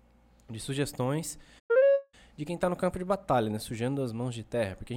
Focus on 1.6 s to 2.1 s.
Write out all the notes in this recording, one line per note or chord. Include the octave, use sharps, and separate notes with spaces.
A#4
C5
C#5